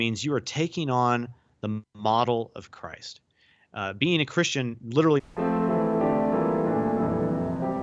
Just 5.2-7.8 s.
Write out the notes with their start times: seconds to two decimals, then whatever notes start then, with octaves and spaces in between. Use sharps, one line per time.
5.36 F3 A3 C4
5.68 E3 A3 C4
6.01 D3 A3 C4 G4 D5
6.32 E3 G3 A#3 F4 A4
6.64 A#2 A3 D4 A4
6.97 F2 E3 G3 D4 A4
7.29 F2 C3 E3
7.60 G3 C4 G4 C5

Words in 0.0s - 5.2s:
means you are taking on the model of Christ. Uh, being a Christian literally